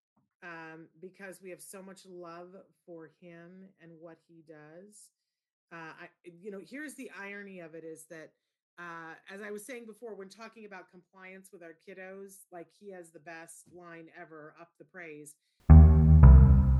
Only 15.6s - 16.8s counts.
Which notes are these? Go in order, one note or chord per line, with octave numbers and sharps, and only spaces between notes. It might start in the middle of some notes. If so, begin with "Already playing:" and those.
D#2
C2